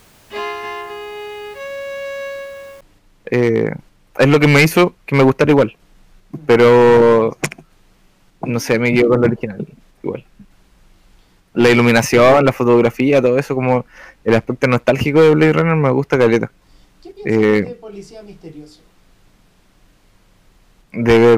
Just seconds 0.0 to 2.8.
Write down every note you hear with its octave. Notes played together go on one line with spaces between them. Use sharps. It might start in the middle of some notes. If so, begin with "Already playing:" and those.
F4 G#4
G#4
C#5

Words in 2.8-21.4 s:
eh, es lo que me hizo que me gustara igual. Pero no sé, me quedo con la original igual. La iluminación, la fotografía, todo eso, como el aspecto nostálgico de Blade Runner me gusta caleta. ¿Qué piensas Eh, de policía misterioso? ¿De